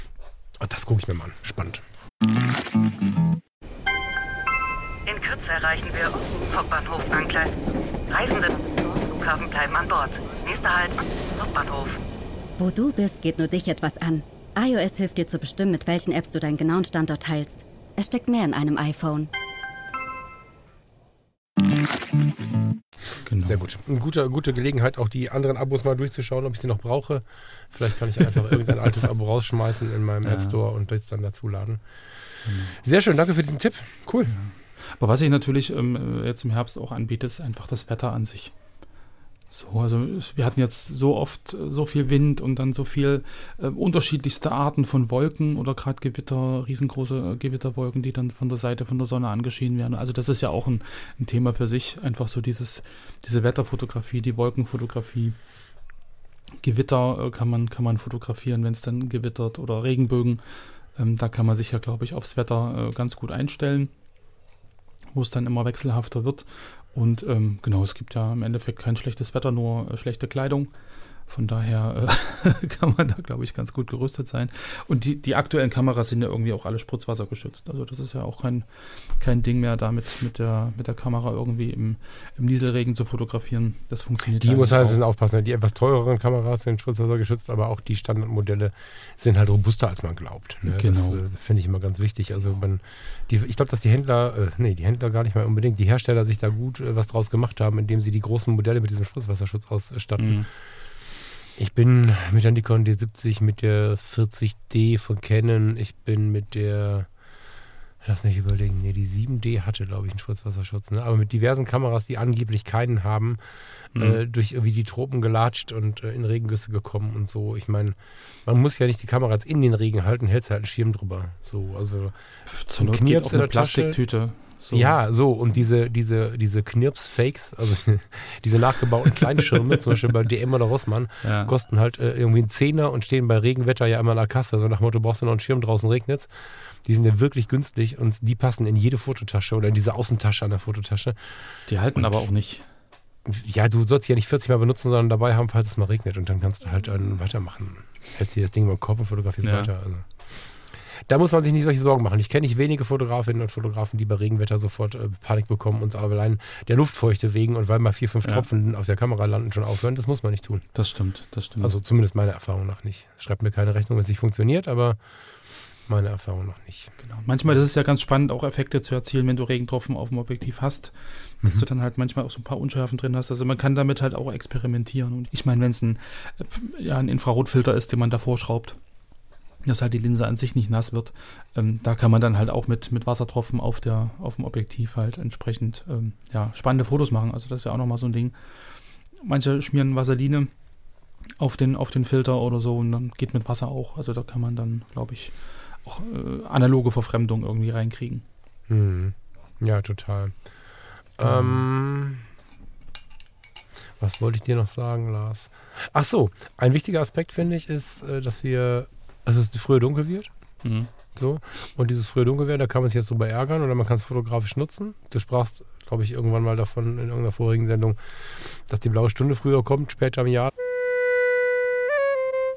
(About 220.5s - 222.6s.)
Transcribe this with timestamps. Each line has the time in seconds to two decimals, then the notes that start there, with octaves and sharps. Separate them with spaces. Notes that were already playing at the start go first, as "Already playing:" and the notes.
220.58 B4
221.89 D5
221.98 C#5
222.15 C5
222.32 C5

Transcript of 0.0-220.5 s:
Ach, das gucke ich mir mal an. Spannend. In Kürze erreichen wir Hauptbahnhof Angleis. Reisende Flughafen bleiben an Bord. Nächster Halt, Hauptbahnhof. Wo du bist, geht nur dich etwas an. iOS hilft dir zu bestimmen, mit welchen Apps du deinen genauen Standort teilst. Es steckt mehr in einem iPhone. Sehr gut. Eine gute, gute Gelegenheit, auch die anderen Abos mal durchzuschauen, ob ich sie noch brauche. Vielleicht kann ich einfach irgendein altes Abo rausschmeißen in meinem Ja. App Store und das dann dazuladen. Sehr schön, danke für diesen Tipp. Cool. Aber was ich natürlich ähm, jetzt im Herbst auch anbiete, ist einfach das Wetter an sich. So, also wir hatten jetzt so oft äh, so viel Wind und dann so viel äh, unterschiedlichste Arten von Wolken oder gerade Gewitter, riesengroße äh, Gewitterwolken, die dann von der Seite von der Sonne angeschienen werden. Also das ist ja auch ein, ein Thema für sich, einfach so dieses, diese Wetterfotografie, die Wolkenfotografie. Gewitter äh, kann man, kann man fotografieren, wenn es dann gewittert oder Regenbögen. Ähm, da kann man sich ja, glaube ich, aufs Wetter äh, ganz gut einstellen wo es dann immer wechselhafter wird. Und ähm, genau, es gibt ja im Endeffekt kein schlechtes Wetter, nur äh, schlechte Kleidung. Von daher äh, kann man da, glaube ich, ganz gut gerüstet sein. Und die, die aktuellen Kameras sind ja irgendwie auch alle spritzwassergeschützt. Also das ist ja auch kein, kein Ding mehr, damit mit der, mit der Kamera irgendwie im, im Nieselregen zu fotografieren. Das funktioniert Die muss halt ein bisschen aufpassen. Die etwas teureren Kameras sind Spritzwasser geschützt, aber auch die Standardmodelle sind halt robuster, als man glaubt. Ne? Genau. Das äh, finde ich immer ganz wichtig. Also man, die, ich glaube, dass die Händler, äh, nee, die Händler gar nicht mal unbedingt, die Hersteller sich da gut äh, was draus gemacht haben, indem sie die großen Modelle mit diesem Spritzwasserschutz ausstatten. Mhm. Ich bin mit der Nikon D70, mit der 40D von Canon, ich bin mit der, lass mich überlegen, nee, die 7D hatte, glaube ich, einen Spritzwasserschutz, ne? aber mit diversen Kameras, die angeblich keinen haben, Mhm. äh, durch irgendwie die Tropen gelatscht und äh, in Regengüsse gekommen und so. Ich meine, man muss ja nicht die Kamera jetzt in den Regen halten, hältst halt einen Schirm drüber. So, also Pff, Zur Not geht auch eine der Tasche. So. ja, so und diese, diese, diese Knirps-Fakes, also diese nachgebauten Kleinschirme, zum Beispiel bei DM oder Rossmann, Ja. kosten halt äh, irgendwie einen Zehner und stehen bei Regenwetter ja immer an der Kasse. So nach dem Motto, brauchst du noch einen Schirm, draußen regnet's. Die sind ja wirklich günstig und die passen in jede Fototasche oder in diese Außentasche an der Fototasche. Die halten Und- aber auch nicht. Ja, du sollst sie ja nicht 40 Mal benutzen, sondern dabei haben, falls es mal regnet und dann kannst du halt dann weitermachen. Hältst dir das Ding beim Kopf und fotografierst Ja. weiter. Also. Da muss man sich nicht solche Sorgen machen. Ich kenne nicht wenige Fotografinnen und Fotografen, die bei Regenwetter sofort äh, Panik bekommen und allein der Luftfeuchte wegen und weil mal vier, fünf Ja. Tropfen auf der Kamera landen, schon aufhören. Das muss man nicht tun. Das stimmt, das stimmt. Also zumindest meiner Erfahrung nach nicht. Schreibt mir keine Rechnung, wenn es nicht funktioniert, aber meiner Erfahrung nach nicht. Genau. Manchmal ist es ja ganz spannend, auch Effekte zu erzielen, wenn du Regentropfen auf dem Objektiv hast, dass Mhm. du dann halt manchmal auch so ein paar Unschärfen drin hast. Also man kann damit halt auch experimentieren. Und ich meine, wenn es ein, äh, ja, ein Infrarotfilter ist, den man davor schraubt, dass halt die Linse an sich nicht nass wird, ähm, da kann man dann halt auch mit, mit Wassertropfen auf, der, auf dem Objektiv halt entsprechend ähm, ja, spannende Fotos machen. Also das wäre auch nochmal so ein Ding. Manche schmieren Vaseline auf den, auf den Filter oder so und dann geht mit Wasser auch. Also da kann man dann, glaube ich, auch äh, analoge Verfremdung irgendwie reinkriegen. Hm. Ja, total. Ähm, was wollte ich dir noch sagen, Lars? Ach so, ein wichtiger Aspekt finde ich ist, äh, dass wir, also dass es früher dunkel wird. Mhm. So. Und dieses früher dunkel werden, da kann man sich jetzt drüber ärgern oder man kann es fotografisch nutzen. Du sprachst, glaube ich, irgendwann mal davon in irgendeiner vorigen Sendung, dass die blaue Stunde früher kommt, später im Jahr.